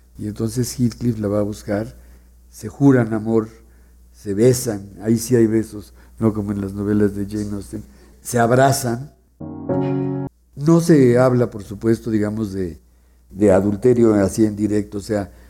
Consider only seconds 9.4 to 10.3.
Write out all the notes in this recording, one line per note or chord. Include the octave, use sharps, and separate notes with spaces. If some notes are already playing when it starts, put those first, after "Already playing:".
Already playing: F#2 D#3 A#3
C#3 F#3 C#4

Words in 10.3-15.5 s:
no se habla, por supuesto, digamos, de, de adulterio así en directo, o sea,